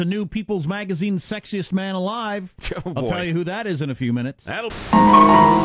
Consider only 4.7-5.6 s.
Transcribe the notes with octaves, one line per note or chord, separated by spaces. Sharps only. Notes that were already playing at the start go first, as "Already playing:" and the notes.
G#2 A#5
B5
C#6
A#5
E3 B5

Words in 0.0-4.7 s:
new People's Magazine Sexiest Man Alive. Oh, I'll tell you who that is in a few minutes. That'll